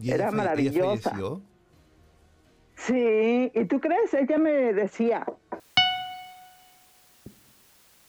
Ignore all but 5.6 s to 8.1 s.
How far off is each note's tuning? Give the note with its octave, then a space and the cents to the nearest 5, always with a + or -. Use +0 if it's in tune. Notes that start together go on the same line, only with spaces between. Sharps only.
F#5 -10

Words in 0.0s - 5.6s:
¿Y Era ella ella maravillosa. falleció? Sí, ¿y tú crees? Ella me decía,